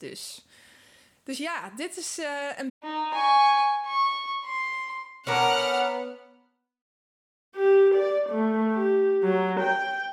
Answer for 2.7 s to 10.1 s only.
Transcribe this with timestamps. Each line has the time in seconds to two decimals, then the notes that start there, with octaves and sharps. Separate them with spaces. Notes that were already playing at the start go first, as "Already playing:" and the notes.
2.84 D#4
3.14 G#5 C#6
3.86 C#6
4.45 C6
5.27 B3 C#4 D4 A#4 F#5 F6
7.56 G4
7.95 D5
8.30 A3
8.73 G4
9.24 F#3
9.61 G5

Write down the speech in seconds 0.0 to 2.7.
dus. Dus ja, dit is uh, een